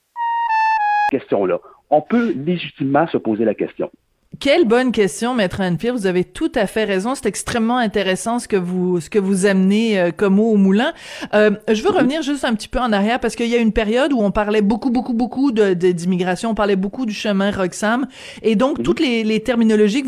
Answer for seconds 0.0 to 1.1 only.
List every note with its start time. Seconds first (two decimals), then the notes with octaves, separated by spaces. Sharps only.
0.18 A#5
0.48 A5
0.79 G#5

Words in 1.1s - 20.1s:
question-là? On peut légitimement se poser la question. Quelle bonne question, Maître Anne-Pierre. Vous avez tout à fait raison. C'est extrêmement intéressant ce que vous ce que vous amenez euh, comme eau au moulin. Euh, je veux revenir juste un petit peu en arrière parce qu'il y a une période où on parlait beaucoup, beaucoup, beaucoup de d'immigration. On parlait beaucoup du chemin Roxham. Et donc, toutes les, les terminologies que